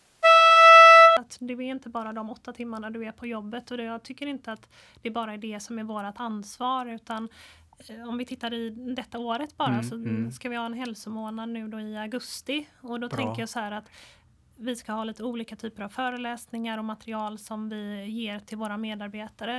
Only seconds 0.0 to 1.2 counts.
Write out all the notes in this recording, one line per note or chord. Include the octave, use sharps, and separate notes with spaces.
E5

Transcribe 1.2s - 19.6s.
Att det är inte bara de åtta timmarna du är på jobbet. Och det, jag tycker inte att det bara är det som är vårt ansvar utan eh, om vi tittar i detta året bara mm, så mm. ska vi ha en hälsomånad nu då i augusti. Och då Bra. tänker jag så här att vi ska ha lite olika typer av föreläsningar och material som vi ger till våra medarbetare.